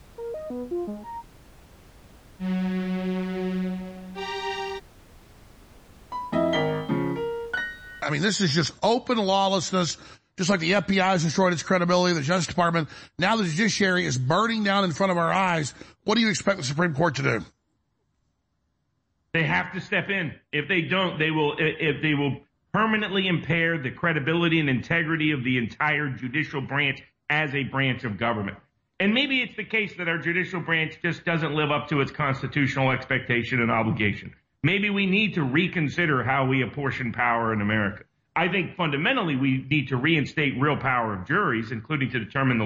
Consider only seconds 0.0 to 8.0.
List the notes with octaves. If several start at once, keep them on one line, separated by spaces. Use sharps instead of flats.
A#4
D#5
B3
F4
G#3
A#5
F#3
G4 A#5
B5
F2 E4 D#5 E5
G#1 A#4 B6 G7
C#3 F3
A#4
F#6 A#6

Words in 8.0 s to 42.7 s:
I mean, this is just open lawlessness, just like the FBI has destroyed its credibility, the Justice Department. Now the judiciary is burning down in front of our eyes. What do you expect the Supreme Court to do? They have to step in. If they don't, they will, if they will permanently impair the credibility and integrity of the entire judicial branch as a branch of government. And maybe it's the case that our judicial branch just doesn't live up to its constitutional expectation and obligation. Maybe we need to reconsider how we apportion power in America. I think fundamentally we need to reinstate real power of juries, including to determine the